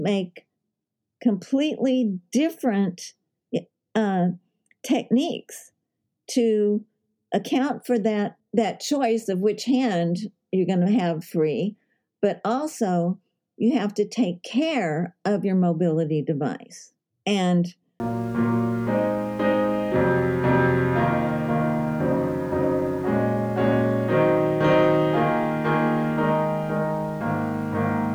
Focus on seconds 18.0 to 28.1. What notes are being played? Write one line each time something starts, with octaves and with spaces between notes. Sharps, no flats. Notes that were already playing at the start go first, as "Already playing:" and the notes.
Already playing: A#2 F#3 A#3 F4
A#2 F#3 A#3 F4
G#3 C4 D#4
G#3 C4 D#4
F2 C3 F#3
F2 C3 F#3
D#3 A#3 F4
D#3 A#3 F4
F2 C#3 F#3 C4 D#4
F2 C#3 F#3 C4 D#4
A#2 G#3 C#4 F#4
A#2 G#3 C#4 F#4
D#3 F#3 C4 D#4
D#3 F#3 C4 D#4
D#3 A#3 F4 G#4
D#3 A#3 F4 G#4
D#3 G#3 D#4 A#4
D#3 G#3 D#4 A#4
G#2 D#3 A#3
G#2 D#3 A#3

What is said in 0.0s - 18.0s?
make completely different uh, techniques to account for that that choice of which hand you're going to have free, but also you have to take care of your mobility device. And